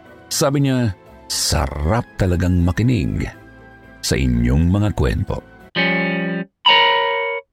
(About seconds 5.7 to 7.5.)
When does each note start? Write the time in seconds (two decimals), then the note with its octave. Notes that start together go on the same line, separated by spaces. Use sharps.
5.76 F3 G3 C#4
6.66 A#4 C#5 A#5 B5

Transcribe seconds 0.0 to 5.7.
Sabi niya, sarap talagang makinig sa inyong mga kwento.